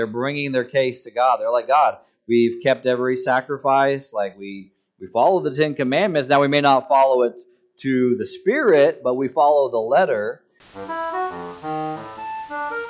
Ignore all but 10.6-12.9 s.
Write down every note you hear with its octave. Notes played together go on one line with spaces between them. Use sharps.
G2
E4
F#4
F2
D#3
A2
A5
D4
A#4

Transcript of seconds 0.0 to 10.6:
They're bringing their case to God. They're like, God, we've kept every sacrifice. Like, we, we follow the Ten Commandments. Now, we may not follow it to the Spirit, but we follow the letter.